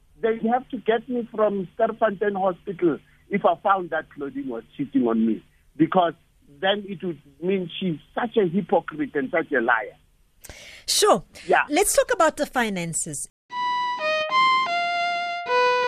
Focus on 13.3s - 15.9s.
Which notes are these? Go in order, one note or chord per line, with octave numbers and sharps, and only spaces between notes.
B5
D#5
C6
F5
B4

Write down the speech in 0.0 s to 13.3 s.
they have to get me from Sterkfontein Hospital if I found that Claudine was cheating on me, because then it would mean she's such a hypocrite and such a liar. Sure. Yeah. Let's talk about the finances.